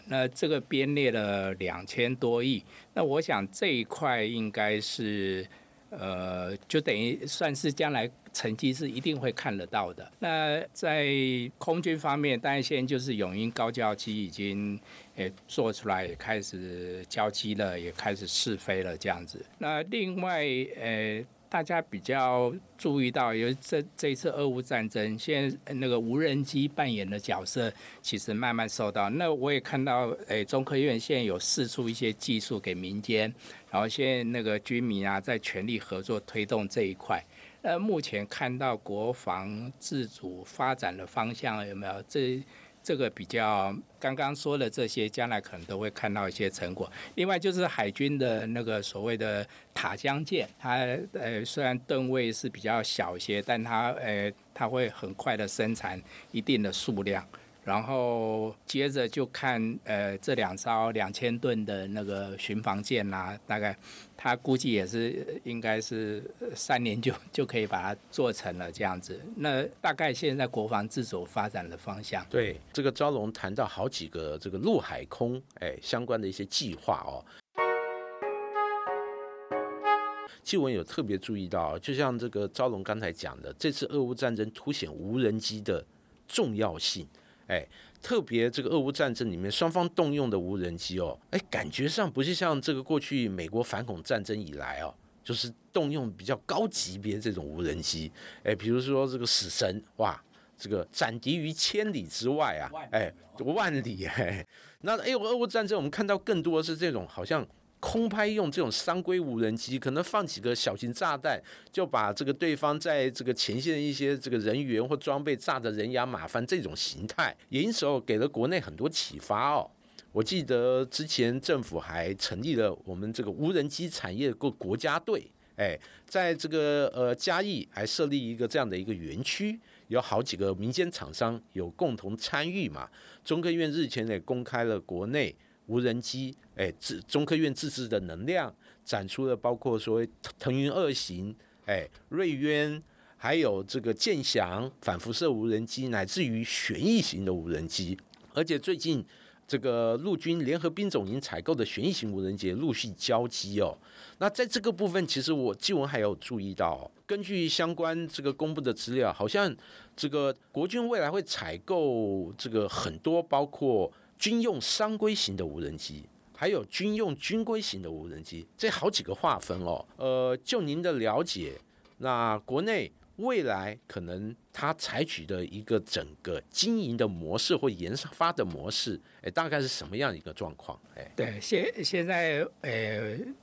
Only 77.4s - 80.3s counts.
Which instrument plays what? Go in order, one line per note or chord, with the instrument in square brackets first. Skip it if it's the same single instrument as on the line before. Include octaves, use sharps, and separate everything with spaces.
[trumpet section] F#4 [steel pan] A#4 D#5 A#5 C#6
[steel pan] G#4 C#5 G#5
[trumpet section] G#4
[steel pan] G#4 C#5 F#5 A#5
D#4 G#4 C#5 F#5 C#6
[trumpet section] G#4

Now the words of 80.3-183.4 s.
纪文有特别注意到，就像这个招龙刚才讲的，这次俄乌战争凸显无人机的重要性。哎，特别这个俄乌战争里面，双方动用的无人机哦，哎，感觉上不是像这个过去美国反恐战争以来哦，就是动用比较高级别这种无人机，哎，比如说这个死神哇，这个斩敌于千里之外啊，哎，万里哎。那哎，俄乌战争我们看到更多的是这种好像。空拍用这种商规无人机，可能放几个小型炸弹，就把这个对方在这个前线的一些这个人员或装备炸得人仰马翻，这种形态，也因此给了国内很多启发哦。我记得之前政府还成立了我们这个无人机产业个国家队，哎，在这个呃嘉义还设立一个这样的一个园区，有好几个民间厂商有共同参与嘛。中科院日前也公开了国内。无人机，哎，自中科院自制的能量展出了包括所谓腾云二型，哎，瑞渊，还有这个剑翔反辐射无人机，乃至于旋翼型的无人机。而且最近这个陆军联合兵种营采购的旋翼型无人机陆续交机哦。那在这个部分，其实我基文还有注意到，根据相关这个公布的资料，好像这个国军未来会采购这个很多包括。军用商规型的无人机，还有军用军规型的无人机，这好几个划分哦。呃，就您的了解，那国内未来可能它采取的一个整个经营的模式或研发的模式，哎，大概是什么样一个状况？哎，对，现现在呃，